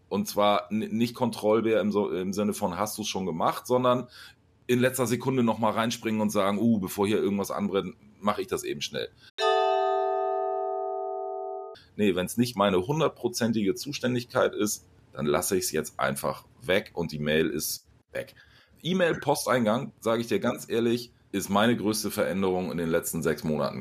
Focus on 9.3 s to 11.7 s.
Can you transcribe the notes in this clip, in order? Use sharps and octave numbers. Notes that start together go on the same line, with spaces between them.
G4 A4 E5 F#5 A5 D#6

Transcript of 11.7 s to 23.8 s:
Nee, wenn es nicht meine hundertprozentige Zuständigkeit ist, dann lasse ich es jetzt einfach weg und die Mail ist weg. E-Mail-Posteingang, sage ich dir ganz ehrlich, ist meine größte Veränderung in den letzten sechs Monaten